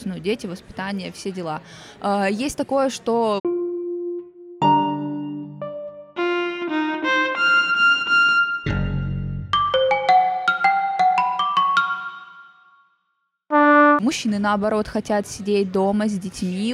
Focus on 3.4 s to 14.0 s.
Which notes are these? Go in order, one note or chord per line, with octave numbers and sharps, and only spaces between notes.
F4
D3 G3 D4 A#5
D5
F4
D#4
C5
F6
F6
F6
F#1 G#2 C#3
D6
C5
G#5
F#5
F6
G5
F#5
B5
D6
C#6
F6
D4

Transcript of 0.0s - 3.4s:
ну, дети, воспитание, все дела. Э, есть такое, что